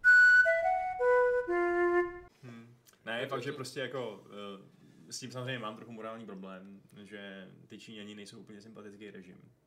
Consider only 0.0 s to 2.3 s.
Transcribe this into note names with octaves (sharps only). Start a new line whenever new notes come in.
F#6
E5
F#5
B4
F4